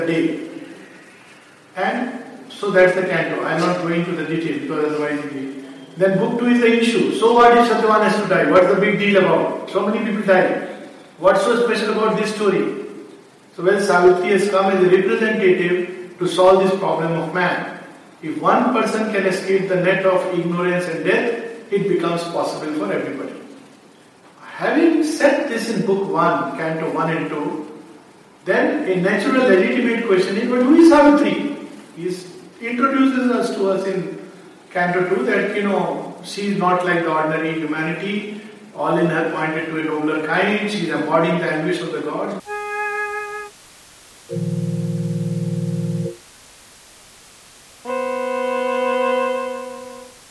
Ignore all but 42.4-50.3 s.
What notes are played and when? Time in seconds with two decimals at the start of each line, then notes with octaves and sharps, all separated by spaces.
42.46 G#4 G#5
44.31 A#2 D#3 F3
47.86 B3 C5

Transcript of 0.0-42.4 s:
day. And so that's the canto. I'm not going to the detail because otherwise it will. Then book two is the issue. So what if Satyavan has to die? What's the big deal about? So many people die. What's so special about this story? So when Savitri has come as a representative to solve this problem of man, if one person can escape the net of ignorance and death, it becomes possible for everybody. Having said this in book 1, canto 1 and 2, then a natural legitimate question is, but who is Savitri? He introduces us to us in canto 2 that, you know, she is not like the ordinary humanity, all in her pointed to a nobler kind, she is embodying the anguish of the gods,